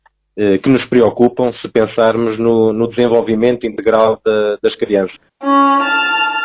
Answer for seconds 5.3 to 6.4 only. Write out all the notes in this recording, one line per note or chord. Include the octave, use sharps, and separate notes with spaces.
C#4
A5 F6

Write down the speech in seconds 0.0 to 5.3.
eh, que nos preocupam se pensarmos no, no desenvolvimento integral das crianças.